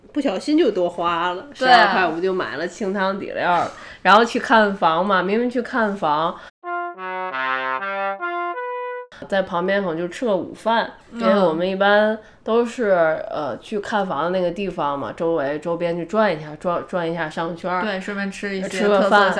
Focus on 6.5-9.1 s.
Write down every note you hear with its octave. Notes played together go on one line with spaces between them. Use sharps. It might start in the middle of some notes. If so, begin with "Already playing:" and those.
F4
F#3
C3
G3
F4
B4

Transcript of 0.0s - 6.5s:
不小心就多花了十二块五，就买了清汤底料儿，然后去看房嘛。明明去看房，